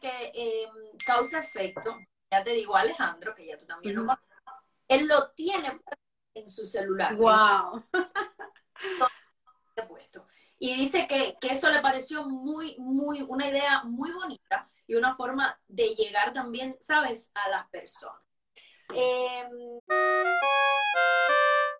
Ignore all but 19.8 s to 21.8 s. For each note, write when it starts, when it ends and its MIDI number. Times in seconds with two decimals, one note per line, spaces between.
19.90 20.32 66
19.90 20.21 75
20.24 20.40 77
20.42 20.76 73
20.42 20.92 80
20.95 21.70 72
20.95 21.26 77
21.29 21.70 74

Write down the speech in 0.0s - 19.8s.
que eh, causa efecto. Ya te digo, Alejandro, que ya tú también lo conoces, él lo tiene en su celular. ¡Wow! puesto. Y dice que, que, eso le pareció muy, muy, una idea muy bonita y una forma de llegar también, ¿sabes?, a las personas. Eh,